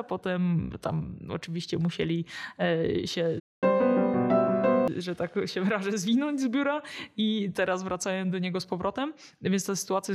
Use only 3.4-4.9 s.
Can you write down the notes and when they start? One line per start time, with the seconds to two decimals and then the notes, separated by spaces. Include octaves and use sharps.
3.63 G3 C5
3.80 B3
3.96 G3
4.13 B2
4.30 G3 E5
4.47 G3
4.64 B3 C5